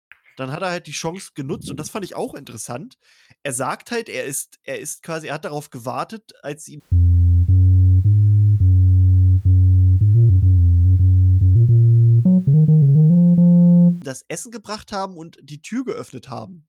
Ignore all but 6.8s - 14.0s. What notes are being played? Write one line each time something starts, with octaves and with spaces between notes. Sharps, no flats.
F2
F#2
G#2
F#2
F#2
G#2
A#2
F#2
F#2
F2
F#2
F#2
F#2
A#2
A#2
F#3
C#3
D#3
D#3
C#3
D#3
F3
F3